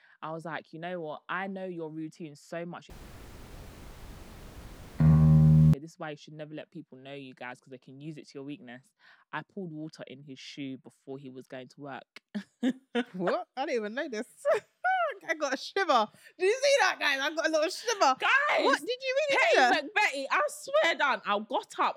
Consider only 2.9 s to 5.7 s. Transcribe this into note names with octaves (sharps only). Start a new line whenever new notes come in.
D#2